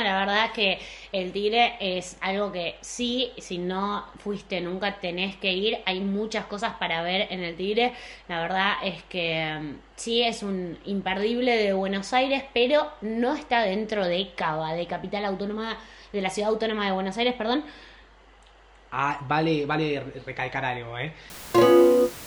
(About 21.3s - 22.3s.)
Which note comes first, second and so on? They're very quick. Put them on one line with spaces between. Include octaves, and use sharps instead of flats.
F4 C#4 B3